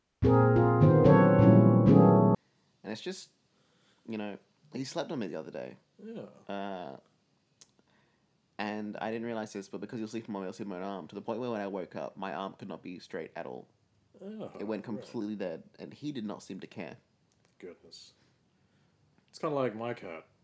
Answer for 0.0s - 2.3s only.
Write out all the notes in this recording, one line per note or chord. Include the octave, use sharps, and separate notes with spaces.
A#2 C4 G#4 A#4
F4
D3 D#3 B3 C5
D3 F#3 C4 A4 B4 C#5
A#2 D#3 F3 G3 C#4 E4
D#3 F#3 A3 B3 C#4 G#4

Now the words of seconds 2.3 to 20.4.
And it's just, you know, he slept on me the other day. Yeah. Uh, and I didn't realize this, but because he was sleeping on me, I was sleeping on my arm to the point where when I woke up, my arm could not be straight at all. Oh, It went right. completely dead, and he did not seem to care. Goodness. It's kind of like my cat.